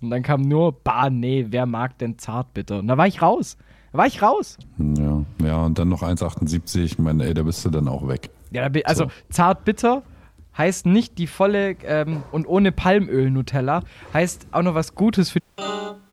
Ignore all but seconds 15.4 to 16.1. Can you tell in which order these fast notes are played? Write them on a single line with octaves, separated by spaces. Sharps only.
G3 D#4 D4 G#3